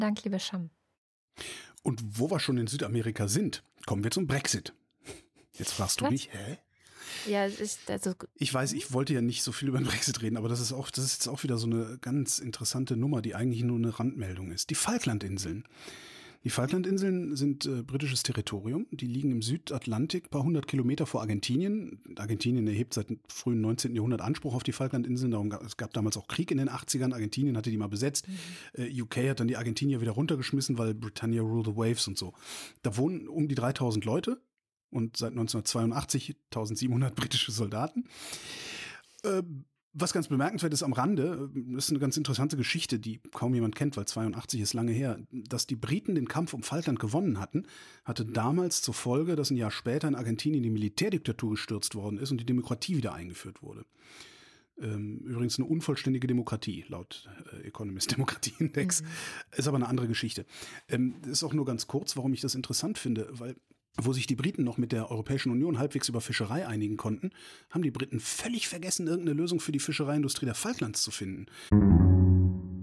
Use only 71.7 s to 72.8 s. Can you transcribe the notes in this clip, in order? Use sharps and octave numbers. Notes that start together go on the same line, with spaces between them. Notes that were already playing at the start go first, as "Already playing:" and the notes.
G#2
G2
E2
F#2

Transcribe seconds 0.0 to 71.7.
Dank, liebe Scham. Und wo wir schon in Südamerika sind, kommen wir zum Brexit. Jetzt fragst du Was? mich, hä? Ja, ist also ich weiß, ich wollte ja nicht so viel über den Brexit reden, aber das ist auch, das ist jetzt auch wieder so eine ganz interessante Nummer, die eigentlich nur eine Randmeldung ist. Die Falklandinseln. Die Falklandinseln sind äh, britisches Territorium. Die liegen im Südatlantik, paar hundert Kilometer vor Argentinien. Argentinien erhebt seit dem frühen 19. Jahrhundert Anspruch auf die Falklandinseln. Darum gab, es gab damals auch Krieg in den 80ern. Argentinien hatte die mal besetzt. Mhm. Äh, UK hat dann die Argentinier wieder runtergeschmissen, weil Britannia rule the waves und so. Da wohnen um die 3000 Leute und seit 1982 1700 britische Soldaten. Äh, Was ganz bemerkenswert ist am Rande, das ist eine ganz interessante Geschichte, die kaum jemand kennt, weil 82 ist lange her, dass die Briten den Kampf um Falkland gewonnen hatten, hatte damals zur Folge, dass ein Jahr später in Argentinien die Militärdiktatur gestürzt worden ist und die Demokratie wieder eingeführt wurde. Ähm, übrigens eine unvollständige Demokratie, laut äh, Economist Demokratieindex. Mhm. Ist aber eine andere Geschichte. Ähm, ist auch nur ganz kurz, warum ich das interessant finde, weil wo sich die Briten noch mit der Europäischen Union halbwegs über Fischerei einigen konnten, haben die Briten völlig vergessen, irgendeine Lösung für die Fischereiindustrie der Falklands zu finden.